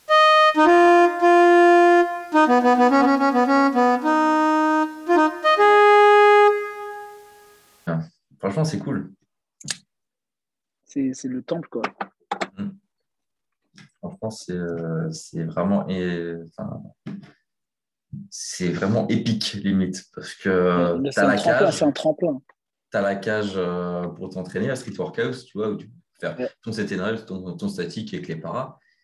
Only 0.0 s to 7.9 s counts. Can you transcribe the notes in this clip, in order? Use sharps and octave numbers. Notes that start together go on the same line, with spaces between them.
D#5
D#4
F4
F4
D#4
B3
B3
B3
C#4
B3
C#4
C#4
B3
C#4
B3
D#4
F4
D#4
D#5
G#4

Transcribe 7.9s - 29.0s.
Hein. Franchement, c'est cool. C'est le temple, quoi. Hmm. Franchement, c'est euh, vraiment. C'est vraiment épique, limite. Parce que cage. C'est un tremplin. Tu as la cage euh, pour t'entraîner à Street Workout, tu vois, où tu peux faire ton CTNL, ton, ton statique avec les paras.